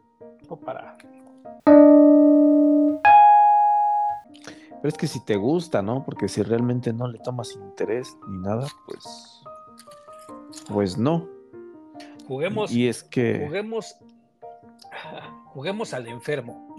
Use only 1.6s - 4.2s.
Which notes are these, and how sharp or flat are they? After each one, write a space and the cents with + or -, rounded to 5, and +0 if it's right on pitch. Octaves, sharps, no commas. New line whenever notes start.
D4 +0 D#5 +0
F5 +0 G#5 +0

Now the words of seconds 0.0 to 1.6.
para